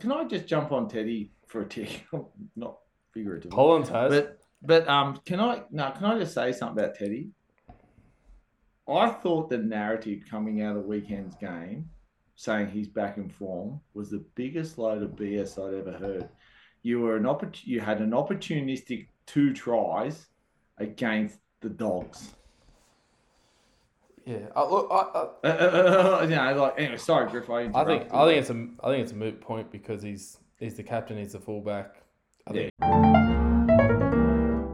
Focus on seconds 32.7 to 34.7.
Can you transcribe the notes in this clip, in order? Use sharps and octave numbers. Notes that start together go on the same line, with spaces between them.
F2 D3 F3 A3 G5
A5
G5
F5
C#2 C#3 F3 A#3
A1 G2 E3 E5
C#5
A#4
C#4
C#2 C#3 E3 G3 A#3